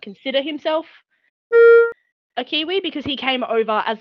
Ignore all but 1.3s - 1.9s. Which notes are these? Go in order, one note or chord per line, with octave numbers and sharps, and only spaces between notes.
A#4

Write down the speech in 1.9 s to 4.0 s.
a Kiwi because he came over as